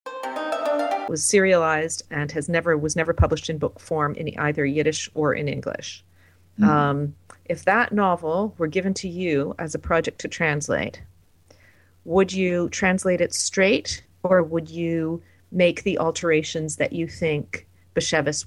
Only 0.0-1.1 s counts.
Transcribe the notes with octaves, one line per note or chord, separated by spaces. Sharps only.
C5
C3
D#4
E5
D4
F5
G4